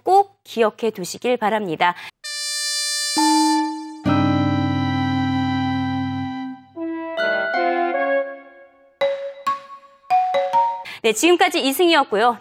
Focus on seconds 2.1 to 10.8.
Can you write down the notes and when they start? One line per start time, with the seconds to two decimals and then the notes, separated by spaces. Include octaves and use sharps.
2.25 D5
3.17 D#4 A5
4.06 G2 C#3 C4 D4 D#4 G5 B5 E6
6.76 E4
7.17 A2 D#3 G3 E5 F6 F#6
7.54 C4 F4 F5 F#5
7.93 C#4 C#5
9.01 C#5
9.47 C#6
10.10 F#5
10.34 C#5
10.53 A#5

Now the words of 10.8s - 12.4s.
네, 지금까지 이승이었고요.